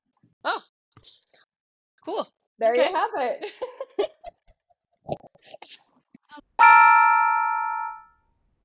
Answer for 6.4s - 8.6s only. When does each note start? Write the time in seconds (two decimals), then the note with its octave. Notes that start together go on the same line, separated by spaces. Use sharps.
6.59 A5 A#5 E6 F6 A6 D7